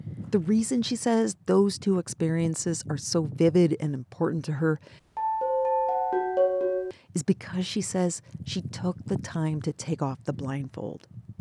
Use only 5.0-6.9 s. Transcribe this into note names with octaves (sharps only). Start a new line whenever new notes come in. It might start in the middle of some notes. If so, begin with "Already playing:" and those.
A5
C5
A5
F#5
F#4
C#5
F#4